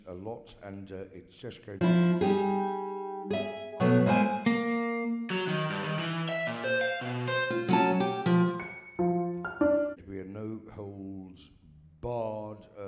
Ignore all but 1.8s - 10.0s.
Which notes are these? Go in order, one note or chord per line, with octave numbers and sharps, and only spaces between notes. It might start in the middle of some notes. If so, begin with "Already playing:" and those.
F3 E4
G3 D#4 G4 G#4
G#4 E5
B2 F#3 A3
G#3 A#3 E4 C5 G#5
A#3
F#3
D#3
G2
D#3
E3
E5
A#2
C5
F5
B2
C5
F4
F#3 C#4 A5
G4
F3
C#7
F3
F6
D4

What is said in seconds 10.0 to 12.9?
to be a no holds barred